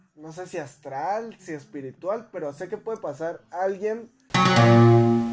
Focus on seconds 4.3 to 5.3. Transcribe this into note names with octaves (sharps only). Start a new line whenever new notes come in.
F#3
F#3
A#2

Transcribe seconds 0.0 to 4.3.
no sé si astral, si espiritual, pero sé que puede pasar alguien